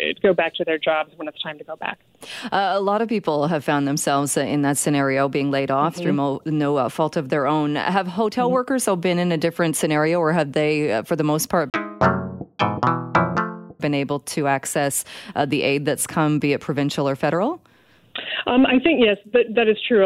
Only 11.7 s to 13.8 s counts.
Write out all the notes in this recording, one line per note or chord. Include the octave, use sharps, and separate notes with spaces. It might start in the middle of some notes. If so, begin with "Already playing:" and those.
G#3 D#4 E4
F#2 C3 F#3 G3 A3 A#3
G#2 B2 E3 A4 G5 G#5
B2 E3
F#2 B2 E3 F3 E4
F3 A3